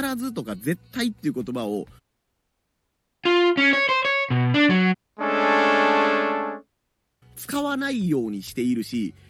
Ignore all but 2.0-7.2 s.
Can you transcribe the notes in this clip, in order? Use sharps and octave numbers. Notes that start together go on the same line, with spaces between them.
F4
C#4
C#5
C5
C#5
B2
D4
F#3
G#3 A3 C#4 D4 A4